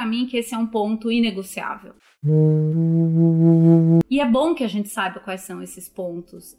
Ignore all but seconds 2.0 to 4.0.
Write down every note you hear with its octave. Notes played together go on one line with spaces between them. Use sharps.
D3
D#3
E3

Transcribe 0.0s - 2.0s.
mim que esse é um ponto inegociável.